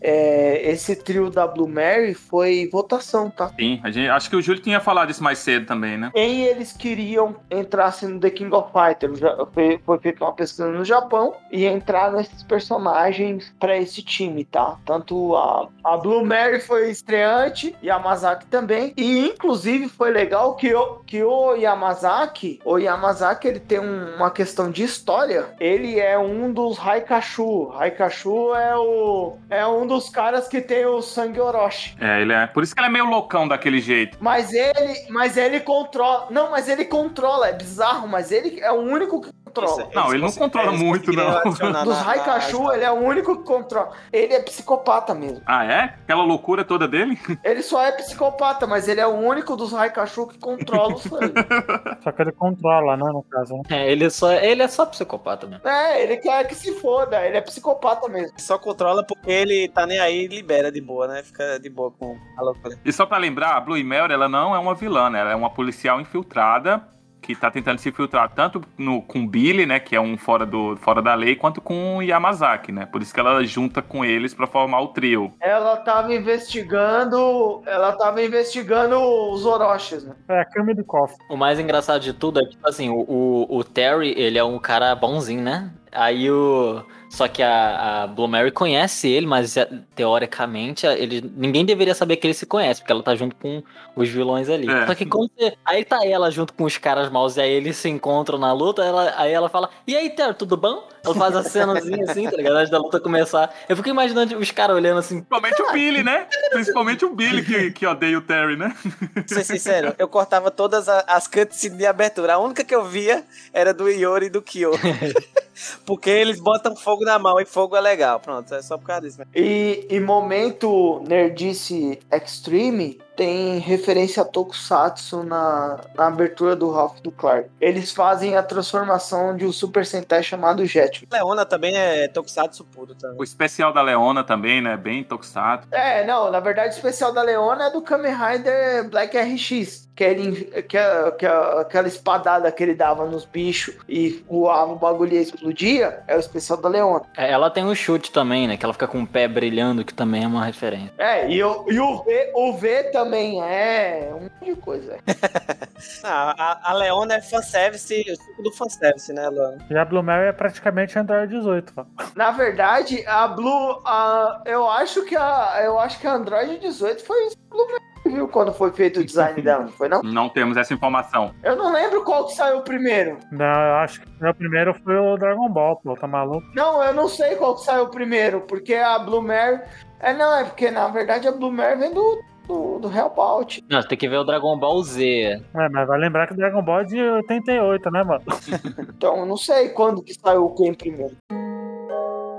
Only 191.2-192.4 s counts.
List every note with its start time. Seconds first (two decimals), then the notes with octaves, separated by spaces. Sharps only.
191.30 G#3 A#4 B4 A#5
191.89 G#4 C#5 D#5 G5 C#6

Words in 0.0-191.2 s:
É, esse trio da Blue Mary foi votação, tá? Sim, a gente, acho que o Júlio tinha falado isso mais cedo também, né? Quem eles queriam entrasse no The King of Fighters. Foi, foi feita uma pesquisa no Japão e entraram esses personagens pra esse time, tá? Tanto a, a Blue Mary foi estreante, Yamazaki também. E inclusive foi legal que o, que o Yamazaki, o Yamazaki, ele tem um- uma questão de história. Ele é um dos Haikashu. Haikashu é o é um dos caras que tem o sangue Orochi. É, ele é. Por isso que ele é meio loucão daquele jeito. Mas ele, mas ele controla. Não, mas ele controla, é bizarro, mas ele é o único que controla. Não, ele não cons- controla eles muito, conseguiram não. Dos Haikashu, ele é o único que controla. Ele é psicopata mesmo. Ah, é? Aquela loucura toda dele? Ele só é psicopata, mas ele é o único dos Haikashu que controla o sangue. Só que ele controla, né, no caso. né? É, ele, só, ele é só psicopata mesmo. é, ele quer que se foda, ele é psicopata mesmo. Só controla porque ele tá nem aí e libera de boa, né? Fica de boa com a loucura. E só pra lembrar, a Blue Mel, ela não é uma vilã, né? Ela é uma policial infiltrada que tá tentando se infiltrar tanto no, com Billy, né, que é um fora, do, fora da lei, quanto com o Yamazaki, né? Por isso que ela junta com eles pra formar o trio. Ela tava investigando. Ela tava investigando os Orochis, né? É a câmera do cofre. O mais engraçado de tudo é que, tipo assim, o, o, o Terry, ele é um cara bonzinho, né? Aí o. Só que a, a Blue Mary conhece ele, mas é, teoricamente ele, ninguém deveria saber que ele se conhece, porque ela tá junto com os vilões ali. É. Só que quando você, Aí tá ela junto com os caras maus, e aí eles se encontram na luta, ela, aí ela fala: E aí, Terry, tudo bom? Ela faz a cenazinha assim, tá ligado? Antes da luta começar. Eu fico imaginando os caras olhando assim. Principalmente o Billy, né? Principalmente o Billy que, que odeia o Terry, né? Pra ser sincero, eu cortava todas as cutscenes de abertura. A única que eu via era do Iori e do Kyo. Porque eles botam fogo na mão e fogo é legal. Pronto, é só por causa disso. E, e momento Nerdice Extreme tem referência a Tokusatsu na, na abertura do Ralph do Clark. Eles fazem a transformação de um Super Sentai chamado Jet. Leona também é Tokusatsu puro também. O especial da Leona também, né? Bem tokusatsu. É, não, na verdade o especial da Leona é do Kamen Rider Black RX. Que, ele, que, que aquela espadada que ele dava nos bichos e voava o bagulho e explodia, é o especial da Leona. É, Ela tem um chute também, né? Que ela fica com o pé brilhando, que também é uma referência. É, e, o, e o, v, o V também é um monte de coisa. Ah, a, a Leona é fanservice, o suco do fanservice, né, Leona? E a Blue Mary é praticamente Android 18, ó. Na verdade, a Blue, a, eu acho que a, eu acho que a Android 18 foi isso que a Blue Mary viu quando foi feito o design dela, não foi não? Não temos essa informação. Eu não lembro qual que saiu primeiro. Não, eu acho que o primeiro foi o Dragon Ball, pô, tá maluco? Não, eu não sei qual que saiu primeiro, porque a Blue Mary, é não, é porque na verdade a Blue Mary vem do do, do Hellbout. Não, você tem que ver o Dragon Ball Z. É, mas vai lembrar que o Dragon Ball é de 88, né, mano? Então, não sei quando que saiu quem primeiro.